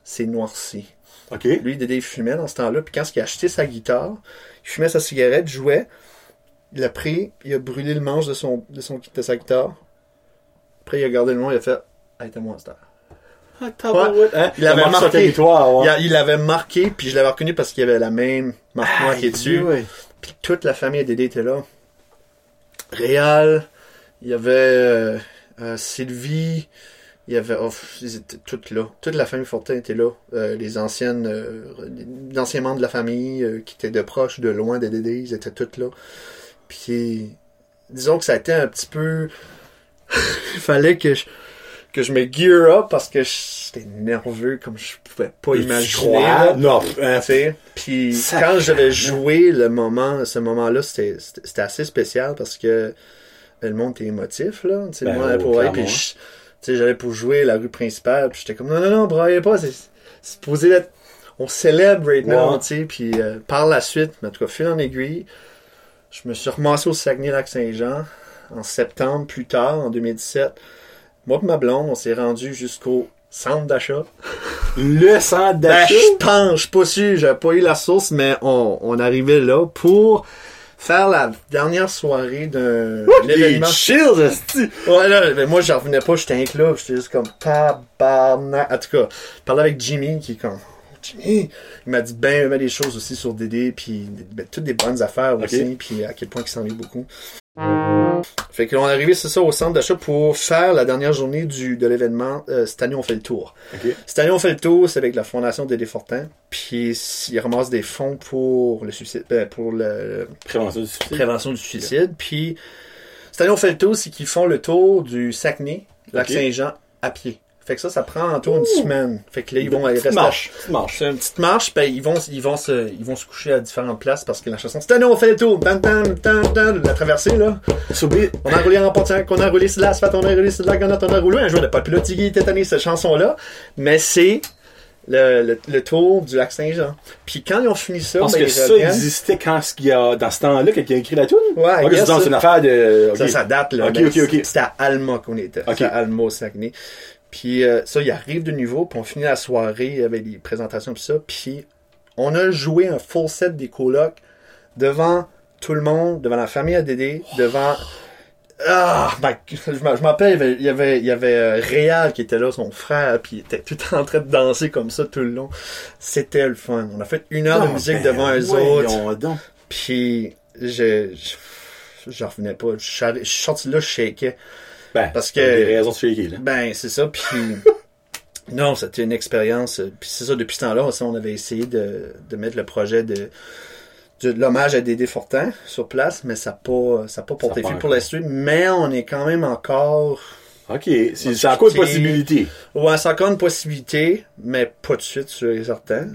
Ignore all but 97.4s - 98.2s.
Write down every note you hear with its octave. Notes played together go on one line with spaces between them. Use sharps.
G#2 D#3
G#2
F3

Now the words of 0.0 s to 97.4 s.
c'est noirci. Lui, Dédé, il fumait dans ce temps-là. Puis quand il a acheté sa guitare, il fumait sa cigarette, jouait. Il a pris, il a brûlé le manche de, son, de, son, de sa guitare. Après, il a gardé le nom, il a fait Hey, t'es moi, Star. Ah, hein? Il avait marqué ouais. Il, l'avait marqué, puis je l'avais reconnu parce qu'il y avait la même marque noire qui est dessus. Puis toute la famille de Dédé était là. Réal, il y avait euh, euh, Sylvie, il y avait. Oh, ils étaient toutes là. Toute la famille Fortin était là. Euh, les anciennes. Euh, les anciens membres de la famille euh, qui étaient de proche, de loin de Dédé, ils étaient toutes là. Puis disons que ça a été un petit peu. il fallait que je que je me gear up parce que j'étais nerveux comme je pouvais pas imaginer. là. Non, hein, Puis quand j'avais joué le moment, ce moment-là, c'était c'était- c'était assez spécial parce que le monde était émotif, là. Ben, allait oh, pour puis tu sais, j'allais pour jouer la rue principale, puis j'étais comme, non, non, non, braillez pas, c'est c'est supposé être... On célèbre right now, Ouais. tu sais, puis euh, par la suite, mais en tout cas, fil en aiguille, je me suis ramassé au Saguenay-Lac-Saint-Jean en septembre, plus tard, en 2017. Moi et ma blonde, on s'est rendu jusqu'au centre d'achat. Le centre Ben, d'achat. je pense, je suis pas sûr, j'avais pas eu la source, mais on, on arrivait là pour faire la dernière soirée d'un événement. chills. Ouais, là, ben, moi, j'en revenais pas, j'étais un club, j'étais juste comme tabarnak. En tout cas, je parlais avec Jimmy, qui est comme, Jimmy, il m'a dit ben, ben des choses aussi sur Dédé, puis ben, toutes des bonnes affaires aussi, puis à quel point il s'en est beaucoup.